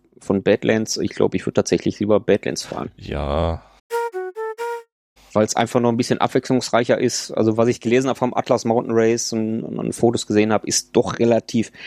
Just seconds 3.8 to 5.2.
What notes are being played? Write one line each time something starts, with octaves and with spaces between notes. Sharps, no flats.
A#4
F#4
A4
A#4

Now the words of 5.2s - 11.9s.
weil es einfach noch ein bisschen abwechslungsreicher ist. Also was ich gelesen habe vom Atlas Mountain Race und, und Fotos gesehen habe, ist doch relativ,